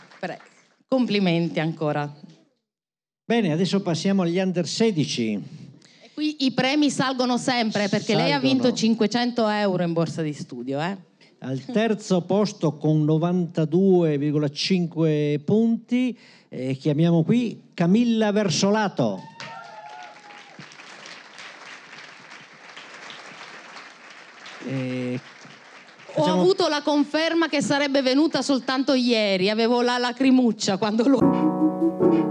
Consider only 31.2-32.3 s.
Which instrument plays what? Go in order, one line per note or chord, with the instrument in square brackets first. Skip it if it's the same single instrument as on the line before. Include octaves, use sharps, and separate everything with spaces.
[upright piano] D#3 F#3 B3 [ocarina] C#4
[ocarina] D#4
D#4
E4
[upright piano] D#3 F#3 A3 [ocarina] F#4
[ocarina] E4